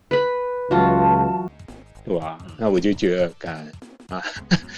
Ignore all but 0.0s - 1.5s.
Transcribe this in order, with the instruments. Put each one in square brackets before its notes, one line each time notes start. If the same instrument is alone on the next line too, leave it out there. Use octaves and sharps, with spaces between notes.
[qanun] B4 B5
[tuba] C#2 [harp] E3 F#3 [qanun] F4 F#4 [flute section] A5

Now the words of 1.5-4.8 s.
对吧？那我就觉得，干啊，